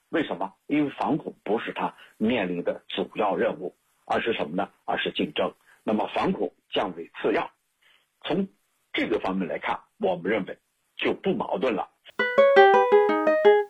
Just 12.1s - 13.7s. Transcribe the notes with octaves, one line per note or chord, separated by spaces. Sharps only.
B4
C#5
G4
B4
G#4
D#4
D#5
G#4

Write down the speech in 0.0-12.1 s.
为什么？因为反恐不是他面临的主要任务，而是什么呢？而是竞争。那么反恐降为次要。从这个方面来看，我们认为就不矛盾了。